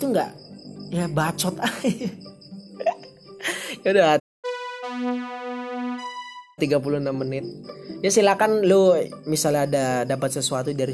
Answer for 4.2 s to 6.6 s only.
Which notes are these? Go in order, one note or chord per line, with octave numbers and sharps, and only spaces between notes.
B4
B3
B5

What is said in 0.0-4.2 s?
itu nggak ya bacot. Ya udah